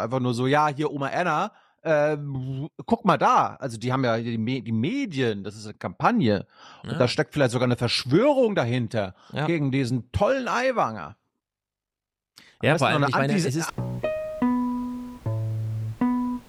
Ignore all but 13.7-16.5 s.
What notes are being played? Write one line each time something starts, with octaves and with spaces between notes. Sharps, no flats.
B1
D#5
B3
A2
B3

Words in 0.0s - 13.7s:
Einfach nur so, ja, hier Oma Anna, äh, guck mal da, also die haben ja die, Me die Medien, das ist eine Kampagne. Ja. Und da steckt vielleicht sogar eine Verschwörung dahinter ja. gegen diesen tollen Eiwanger. Ja, vor allem, ich meine, es ist